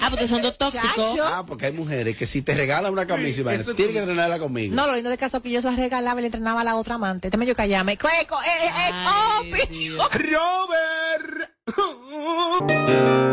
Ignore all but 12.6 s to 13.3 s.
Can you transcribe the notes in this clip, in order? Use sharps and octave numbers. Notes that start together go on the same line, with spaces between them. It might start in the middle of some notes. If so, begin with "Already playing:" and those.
Already playing: D3 G3 A#3
D#5
C3 G3 A#3 D#5
D5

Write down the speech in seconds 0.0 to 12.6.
Ah, porque son dos tóxicos. Ah, porque hay mujeres que si te regalan una camisa, imagínate, tienes que entrenarla conmigo. No, lo lindo de caso es que yo se la regalaba y le entrenaba a la otra amante. Déjame yo callarme. Co- eh, eh, eh, oh, Robert.